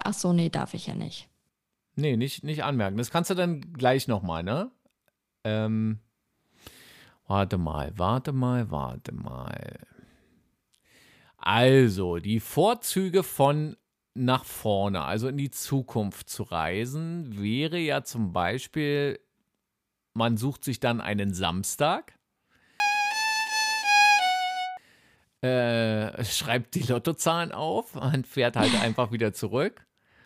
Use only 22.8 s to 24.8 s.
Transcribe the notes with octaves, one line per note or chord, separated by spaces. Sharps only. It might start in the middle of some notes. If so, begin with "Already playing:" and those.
Already playing: G#5
A5
A5
G#5
F#5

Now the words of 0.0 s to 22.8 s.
Ach so, nee, darf ich ja nicht. Nee, nicht, nicht anmerken. Das kannst du dann gleich nochmal, ne? Ähm, warte mal, warte mal, warte mal. Also, die Vorzüge von nach vorne, also in die Zukunft zu reisen, wäre ja zum Beispiel, man sucht sich dann einen Samstag,